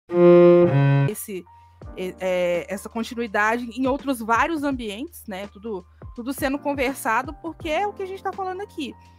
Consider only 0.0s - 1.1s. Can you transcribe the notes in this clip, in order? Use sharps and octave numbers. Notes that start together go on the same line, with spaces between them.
F3
C#3